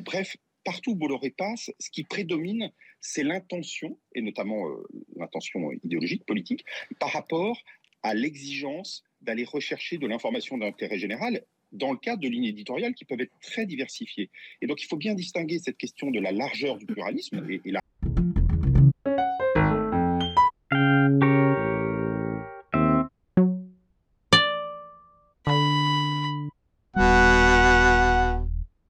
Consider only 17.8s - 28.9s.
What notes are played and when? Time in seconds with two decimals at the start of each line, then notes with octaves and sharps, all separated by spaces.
18.02 B1 E2
18.17 F3
18.36 E1 E3
18.49 E2 D3
18.63 C2 F3
18.75 C#3 E3
19.06 C#4
19.18 F#5
19.40 C5
19.55 G#1
19.70 A3
19.92 F2
20.21 G7
20.37 B5
20.72 C#3 F5 G5
21.22 G4 A#4 C#5
21.57 A1
22.74 D#2 C4 E5
23.37 F#3
24.33 D5
25.47 D3 B5
26.96 D#1 B2 G3 F#5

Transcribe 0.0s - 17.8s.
Bref, partout où Bolloré passe, ce qui prédomine, c'est l'intention, et notamment euh, l'intention idéologique, politique, par rapport à l'exigence d'aller rechercher de l'information d'intérêt général dans le cadre de lignes éditoriales qui peuvent être très diversifiées. Et donc, il faut bien distinguer cette question de la largeur du pluralisme et, la